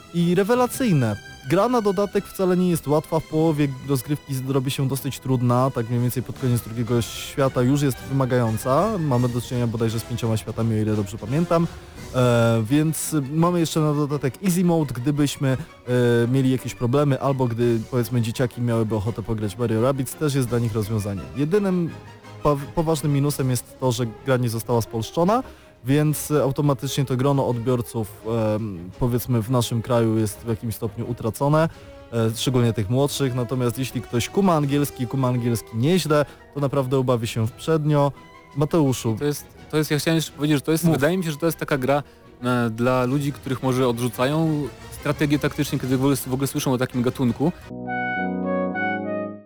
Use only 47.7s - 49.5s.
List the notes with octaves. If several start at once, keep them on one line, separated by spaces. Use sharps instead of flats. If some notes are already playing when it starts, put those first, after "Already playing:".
Already playing: B1 B2 B3 D#4
F#5
F#2 F#3 B3 D#4
C#5
G#2 F#3 C#4 F#5
D#5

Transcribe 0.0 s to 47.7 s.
i rewelacyjne. Gra na dodatek wcale nie jest łatwa, w połowie rozgrywki robi się dosyć trudna, tak mniej więcej pod koniec drugiego świata już jest wymagająca. Mamy do czynienia bodajże z pięcioma światami, o ile dobrze pamiętam. E, więc mamy jeszcze na dodatek Easy Mode, gdybyśmy e, mieli jakieś problemy, albo gdy powiedzmy dzieciaki miałyby ochotę pograć Mario Rabbids, też jest dla nich rozwiązanie. Jedynym po, poważnym minusem jest to, że gra nie została spolszczona, więc e, automatycznie to grono odbiorców em, powiedzmy w naszym kraju jest w jakimś stopniu utracone, e, szczególnie tych młodszych, natomiast jeśli ktoś kuma angielski, kuma angielski nieźle, to naprawdę ubawi się w przednio. Mateuszu, To jest, to jest, ja chciałem jeszcze powiedzieć, że to jest, Mów. wydaje mi się, że to jest taka gra e, dla ludzi, których może odrzucają strategie taktyczne, kiedy w ogóle, słyszą o takim gatunku.